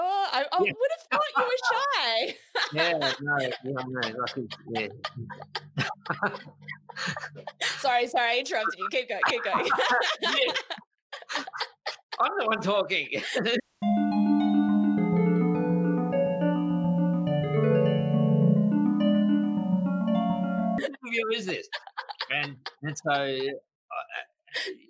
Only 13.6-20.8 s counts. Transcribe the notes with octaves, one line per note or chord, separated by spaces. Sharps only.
G#3 F5
D4
G#3 G#5
D4
G#3 F#5
D4
G#3
D4
F3 G#4
F3 A4
D4
A4
B3
F3 B4
F3
D4
B3
F3 C#5
F3
D4 D5
B3
F3
F3
D4
B3
D3 D5
D3 G#4
A3 A4
B4
F3 C#5
D3 D5
D3
A3
F3
G#3
G#3
D4
B3
G#3 D5
G#3
D4
B3
F#3
F#3
C#4
A3
D5
F#3 F5
F#3
C#4
A3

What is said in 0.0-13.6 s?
I, I Yeah. would have thought you were shy. yeah, no, yeah, no, like, yeah. sorry, sorry, I interrupted you. Keep going, keep going. I'm the one talking.